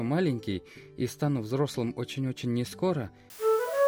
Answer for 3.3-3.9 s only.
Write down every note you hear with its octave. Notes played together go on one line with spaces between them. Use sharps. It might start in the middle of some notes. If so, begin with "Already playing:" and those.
A4
B4
E5
C#5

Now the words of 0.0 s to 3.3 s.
маленький и стану взрослым очень-очень нескоро,